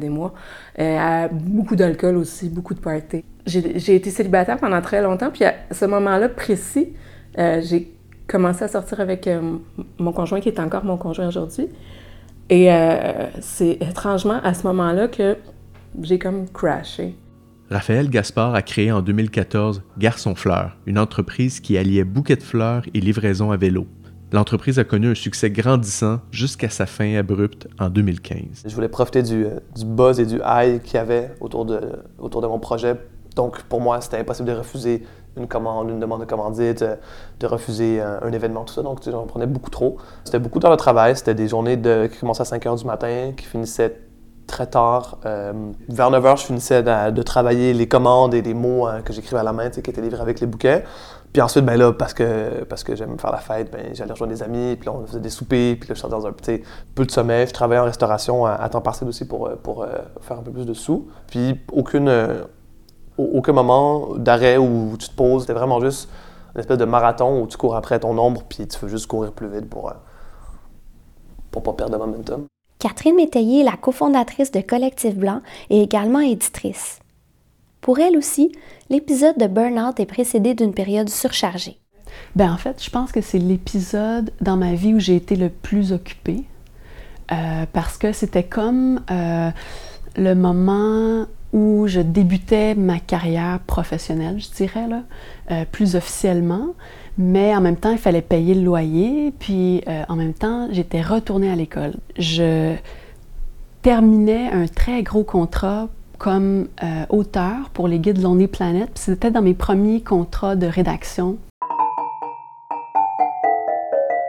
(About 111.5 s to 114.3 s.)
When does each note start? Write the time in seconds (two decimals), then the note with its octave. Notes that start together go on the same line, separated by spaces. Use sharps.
111.62 B5
111.70 A#5
111.79 A5 B5
111.98 G#5 A#5
112.22 G#5 A#5
112.71 G#5 A#5
112.95 G5 A5
113.19 F#5 G#5
113.44 E4 A4 C5 F5 G5
113.68 D#5 F5
113.92 C#5 D#5
114.10 F5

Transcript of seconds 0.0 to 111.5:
des mois. Euh, beaucoup d'alcool aussi, beaucoup de party. J'ai été célibataire pendant très longtemps, puis à ce moment-là précis, euh, j'ai commencé à sortir avec euh, mon conjoint, qui est encore mon conjoint aujourd'hui. Et euh, c'est étrangement à ce moment-là que j'ai comme crashé. Raphaël Gaspard a créé en 2014 Garçon Fleur, une entreprise qui alliait bouquet de fleurs et livraison à vélo. L'entreprise a connu un succès grandissant jusqu'à sa fin abrupte en 2015. Je voulais profiter du, buzz et du high qu'il y avait autour de, mon projet. Donc, pour moi, c'était impossible de refuser une commande, une demande de commandite, de refuser un, un événement, tout ça. Donc, j'en prenais beaucoup trop. C'était beaucoup d'heures de travail. C'était des journées qui commençaient à 5 heures du matin, qui finissaient très tard. Euh, vers 9 heures, je finissais de, travailler les commandes et les mots hein, que j'écrivais à la main, qui étaient livrés avec les bouquets. Puis ensuite, ben là, parce que, parce que j'aime faire la fête, ben, j'allais rejoindre des amis, puis là, on faisait des soupers, puis là, je sortais dans un petit peu de sommeil. Je travaillais en restauration à, temps partiel aussi pour, pour euh, faire un peu plus de sous. Puis aucune, euh, aucun moment d'arrêt où tu te poses. C'était vraiment juste une espèce de marathon où tu cours après ton ombre, puis tu veux juste courir plus vite pour, euh, pour pas perdre de momentum. Catherine Métayer est la cofondatrice de Collectif Blanc et également éditrice. Pour elle aussi, l'épisode de Burnout est précédé d'une période surchargée. Ben en fait, je pense que c'est l'épisode dans ma vie où j'ai été le plus occupée. Euh, parce que c'était comme euh, le moment où je débutais ma carrière professionnelle, je dirais, euh, plus officiellement. Mais en même temps, il fallait payer le loyer, puis euh, en même temps, j'étais retournée à l'école. Je terminais un très gros contrat comme euh, auteur pour les guides Lonely Planet. C'était dans mes premiers contrats de rédaction